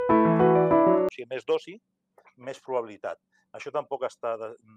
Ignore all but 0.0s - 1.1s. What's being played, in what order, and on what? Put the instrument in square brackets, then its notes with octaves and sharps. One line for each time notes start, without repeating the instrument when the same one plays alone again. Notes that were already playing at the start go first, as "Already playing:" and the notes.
Already playing: [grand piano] B4
[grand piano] A3 [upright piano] E4
[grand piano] E3
[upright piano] F#4 [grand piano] B4
[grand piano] D5
[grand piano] D4 [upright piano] E4
[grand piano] F#3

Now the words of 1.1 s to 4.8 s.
O sigui, més dosi, més probabilitat. Això tampoc està de,